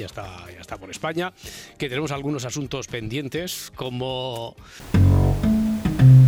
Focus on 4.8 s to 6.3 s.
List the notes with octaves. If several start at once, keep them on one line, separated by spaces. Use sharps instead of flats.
F#1
A3
D#3
C3